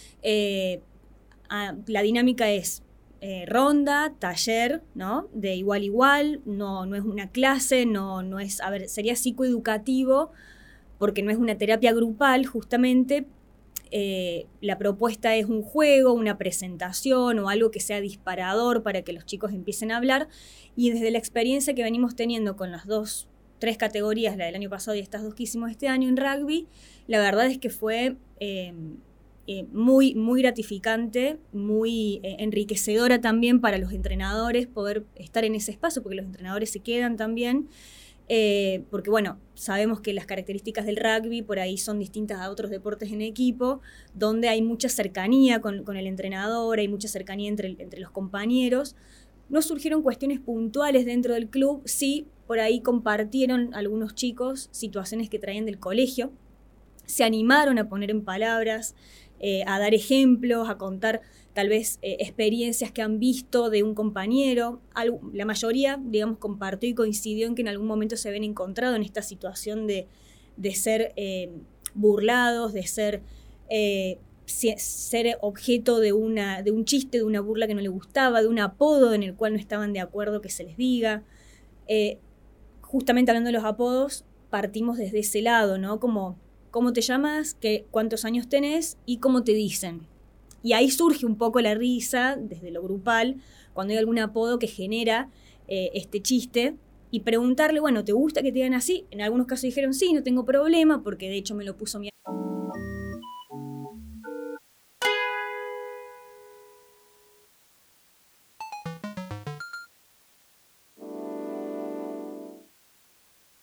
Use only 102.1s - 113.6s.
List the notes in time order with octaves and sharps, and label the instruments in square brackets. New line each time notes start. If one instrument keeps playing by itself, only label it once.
[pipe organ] F#3 G#3 B3 D4 D#4 A4
D#2 A2 G3 G4 A#6
B5
C#3 B3 D4
D2
D4 A#4 B4
[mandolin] G#4 B4
[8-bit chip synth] A5
G#5
E3
G#3
F#3
G#2
D3
F6
F6
[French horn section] G3 A3 B3 D4 E4 F#4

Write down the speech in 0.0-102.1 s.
Eh, la dinámica es eh, ronda, taller, ¿no? De igual a igual, no, no es una clase, no, no es, sería psicoeducativo, porque no es una terapia grupal, justamente. Eh, la propuesta es un juego, una presentación o algo que sea disparador para que los chicos empiecen a hablar. Y desde la experiencia que venimos teniendo con las dos, tres categorías, la del año pasado y estas dos que hicimos este año en rugby, la verdad es que fue eh, eh, muy, muy gratificante, muy enriquecedora también para los entrenadores poder estar en ese espacio, porque los entrenadores se quedan también. Eh, porque bueno, sabemos que las características del rugby por ahí son distintas a otros deportes en equipo, donde hay mucha cercanía con, el entrenador, hay mucha cercanía entre, entre los compañeros. No surgieron cuestiones puntuales dentro del club, sí, por ahí compartieron algunos chicos situaciones que traían del colegio, se animaron a poner en palabras eh, a dar ejemplos, a contar tal vez eh, experiencias que han visto de un compañero. la mayoría, digamos, compartió y coincidió en que en algún momento se habían encontrado en esta situación de, ser eh, burlados, de ser, ser objeto de, una, de un chiste, de una burla que no le gustaba, de un apodo en el cual no estaban de acuerdo que se les diga. justamente hablando de los apodos, partimos desde ese lado, ¿no? Como cómo te llamas, qué, cuántos años tenés y cómo te dicen. Y ahí surge un poco la risa desde lo grupal, cuando hay algún apodo que genera eh, este chiste, y preguntarle, bueno, ¿te gusta que te digan así? En algunos casos dijeron, sí, no tengo problema, porque de hecho me lo puso mi